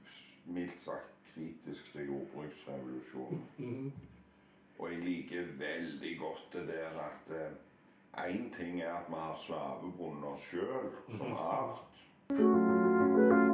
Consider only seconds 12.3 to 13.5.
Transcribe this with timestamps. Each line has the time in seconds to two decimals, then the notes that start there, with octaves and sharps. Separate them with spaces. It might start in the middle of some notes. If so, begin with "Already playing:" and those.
Already playing: C#4
12.38 A3 F#4
12.53 F#3 F4
12.69 F#3
12.84 F#3
13.00 C#4
13.16 A3 B4
13.30 C#4 F4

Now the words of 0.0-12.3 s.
mildt sagt kritisk til jordbruksrevolusjonen. Mhm. Og jeg liker veldig godt det der at eh, ting er at vi har slavebundet oss sjøl som art